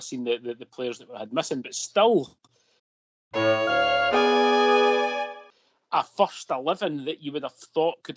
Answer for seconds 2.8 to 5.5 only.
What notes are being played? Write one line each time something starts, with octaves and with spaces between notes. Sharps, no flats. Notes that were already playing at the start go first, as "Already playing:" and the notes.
A2 C#5
D2 F5 F6
B3 G#4 D5 G#5